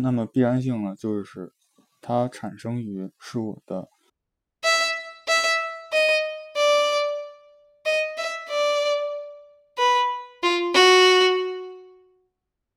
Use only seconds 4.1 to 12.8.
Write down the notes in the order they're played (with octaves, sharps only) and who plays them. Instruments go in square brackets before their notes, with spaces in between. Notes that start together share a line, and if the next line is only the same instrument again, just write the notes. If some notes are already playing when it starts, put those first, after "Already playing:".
[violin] E5
E5
D#5
D5
D#5
E5
D5
B4
F4
F#4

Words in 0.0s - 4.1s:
那么必然性呢，就是它产生于事物的